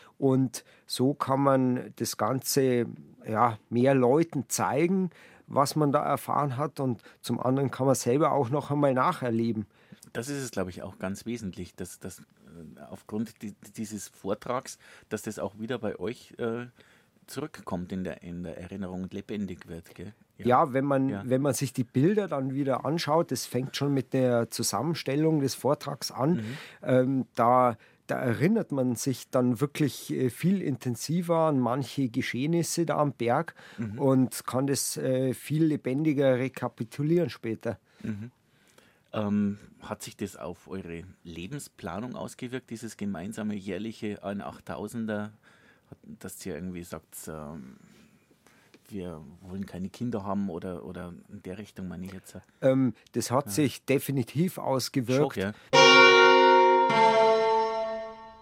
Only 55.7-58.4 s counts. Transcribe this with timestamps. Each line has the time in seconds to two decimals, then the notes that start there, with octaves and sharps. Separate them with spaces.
55.73 C4 F#4 A#4
56.89 A3